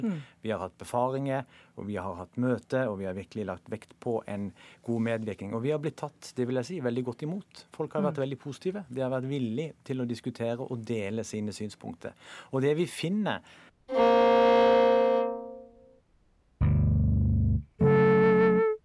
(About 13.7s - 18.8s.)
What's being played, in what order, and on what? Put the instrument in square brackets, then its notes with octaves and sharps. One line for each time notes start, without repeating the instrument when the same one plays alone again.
[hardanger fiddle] A#3 C4
[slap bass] G1 D2 B2
[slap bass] C#3 F#3 A3 [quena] A4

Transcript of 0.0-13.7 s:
Mm. Vi har hatt befaringer, og vi har hatt møte, og vi har virkelig lagt vekt på en god medvirkning. Og vi har blitt tatt det vil jeg si, veldig godt imot. Folk har vært mm. veldig positive. De har vært villige til å diskutere og dele sine synspunkter. Og det vi finner